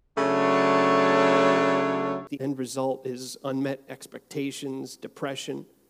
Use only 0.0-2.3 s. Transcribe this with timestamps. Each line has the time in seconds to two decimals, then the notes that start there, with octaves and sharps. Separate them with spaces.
0.18 C#3 F#3 A3 D4 C#5